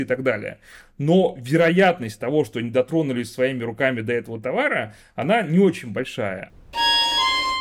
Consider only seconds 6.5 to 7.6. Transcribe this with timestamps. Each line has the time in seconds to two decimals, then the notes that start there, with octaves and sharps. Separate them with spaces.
6.75 A#5 G#6
7.20 C6